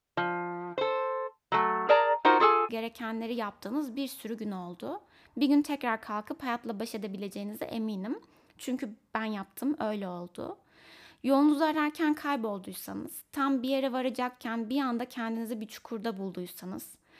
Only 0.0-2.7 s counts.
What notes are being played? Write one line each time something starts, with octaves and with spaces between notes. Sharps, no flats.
F3
A4 C5
F#3 A3
G#4 A#4 D5 A5 A#5
D#4 F4 F#4 A#4 C5
F4 G#4 A4 G#5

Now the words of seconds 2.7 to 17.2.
gerekenleri yaptığınız bir sürü gün oldu. Bir gün tekrar kalkıp hayatla baş edebileceğinize eminim. Çünkü ben yaptım öyle oldu. Yolunuzu ararken kaybolduysanız, tam bir yere varacakken bir anda kendinizi bir çukurda bulduysanız,